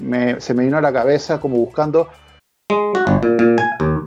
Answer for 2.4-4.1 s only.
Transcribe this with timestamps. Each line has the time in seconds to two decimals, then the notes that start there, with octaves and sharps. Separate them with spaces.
2.70 G#3
2.95 F#4
3.07 G1
3.23 A#2
3.39 A#2
3.58 G#5
3.80 D#2